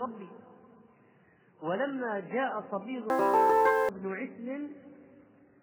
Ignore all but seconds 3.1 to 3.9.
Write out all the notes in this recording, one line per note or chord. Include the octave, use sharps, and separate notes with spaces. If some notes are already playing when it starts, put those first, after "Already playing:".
Already playing: C4 E4
G3
A4
A4
C5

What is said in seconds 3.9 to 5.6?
بن عسل